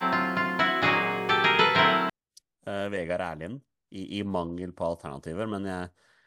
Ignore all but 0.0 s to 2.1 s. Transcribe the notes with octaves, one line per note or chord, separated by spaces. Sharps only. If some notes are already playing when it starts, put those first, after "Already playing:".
Already playing: F#3 A3 C4 E4
F4
F4
E4 F#4
A#2 F#3 A#3 D#4 F#4 G#4
G4 A4
G#4 A#4
A4 B4
F#3 A3 C4 E4 A#4 C5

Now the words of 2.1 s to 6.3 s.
eh, Vegard Erlien, i, i mangel på alternativer, men jeg